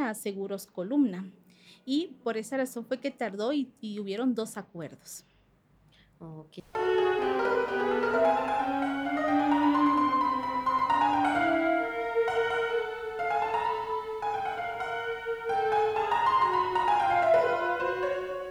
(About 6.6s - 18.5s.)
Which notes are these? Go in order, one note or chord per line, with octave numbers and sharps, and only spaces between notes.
F#4 A4
G#4
C4 G4
A#4
B4
B3 G4
G#4
A4
A#4
C4 E5
G#5
A5
G#5
C#4 G5
F#5
D4 F5
D#5
G5
G#5
A#5
B5
C6
C6
C4 C6
B5
B5
C6
B5
D4 A#5
G#5
G5
F#5
E4 F5
A#4
F#5
F#5
A4
F5
G#5
A5
A#5
B5
G#5
G5
F#5
A#4 F5
F#5
A4 G5
G#5
G#4 A5
A#5
C6
F#4 A#5
B5
A#5
F4 G#5
G5
F5
E5
F4 B4
F#4 C5
C#5